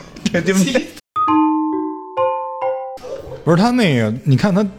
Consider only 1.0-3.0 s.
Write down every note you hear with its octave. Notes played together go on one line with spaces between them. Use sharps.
D#6
D#4 A5 C6
F#4
C5 A5 C6
C5 G5 B5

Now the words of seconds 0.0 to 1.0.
对对